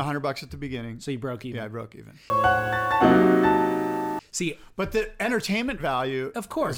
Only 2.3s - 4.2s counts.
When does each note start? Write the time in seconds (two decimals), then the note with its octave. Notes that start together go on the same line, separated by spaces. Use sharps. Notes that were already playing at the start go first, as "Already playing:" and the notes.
Already playing: A2 C5 C#5 C#6
2.44 F#5 F#6
2.73 A6
2.91 A5 A6
3.00 C3 F#3 A#3 D#4 F#5 F#6
3.43 A5 A6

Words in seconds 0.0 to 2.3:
in hundred bucks at the beginning. so you broke even. yeah, I broke even.